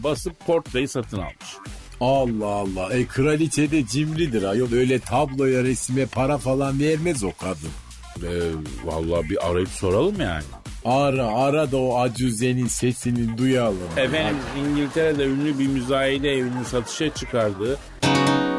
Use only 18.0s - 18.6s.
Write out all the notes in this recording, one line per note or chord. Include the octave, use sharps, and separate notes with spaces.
C#3 F#3 B3 D#4
F#4
D#4